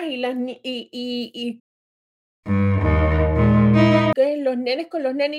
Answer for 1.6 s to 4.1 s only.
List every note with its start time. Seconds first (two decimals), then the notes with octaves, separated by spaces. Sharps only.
2.47 G2
2.82 D#2
3.36 A#2 G#3
3.74 D#4 E4